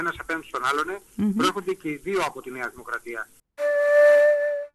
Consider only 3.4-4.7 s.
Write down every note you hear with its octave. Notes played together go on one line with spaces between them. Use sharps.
D5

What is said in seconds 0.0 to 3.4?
ένας απέναντι στον άλλον, ε, προέρχονται και οι δύο από τη Νέα Δημοκρατία.